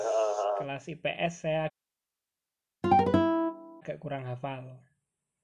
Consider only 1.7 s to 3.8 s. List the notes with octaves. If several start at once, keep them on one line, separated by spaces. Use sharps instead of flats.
F4
G5
A#4
B4
E4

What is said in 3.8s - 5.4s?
agak kurang hafal